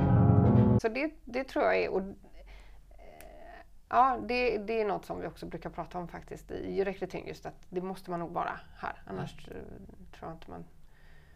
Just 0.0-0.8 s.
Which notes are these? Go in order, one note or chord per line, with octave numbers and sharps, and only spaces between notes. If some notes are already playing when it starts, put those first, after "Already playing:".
Already playing: F#1 F2 C#3
A#2
G#2
G#2
C#2 B2 F#3